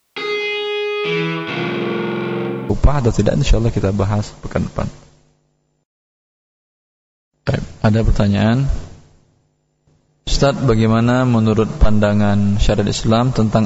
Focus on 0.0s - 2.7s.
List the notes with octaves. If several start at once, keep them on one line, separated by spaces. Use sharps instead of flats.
G#4
E3
C2 F3